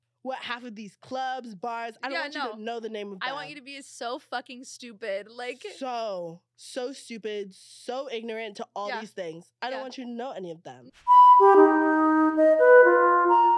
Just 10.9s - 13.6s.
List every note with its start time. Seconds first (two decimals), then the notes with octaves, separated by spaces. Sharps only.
11.08 B5
11.39 G4
11.56 D#4
12.37 D#5
12.59 B4
12.85 F4
13.29 A#5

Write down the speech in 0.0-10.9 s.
what half of these clubs, bars. I don't Yeah, want you to know the name of them. I want you to be so fucking stupid. Like, so so stupid, so ignorant to all Yeah. these things. I don't Yeah. want you to know any of them.